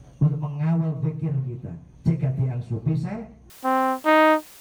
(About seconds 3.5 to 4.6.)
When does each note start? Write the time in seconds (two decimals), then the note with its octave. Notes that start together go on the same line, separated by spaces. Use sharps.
3.64 C4
4.05 D#4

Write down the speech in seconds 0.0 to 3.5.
untuk mengawal zikir kita. Jika diangsupi saya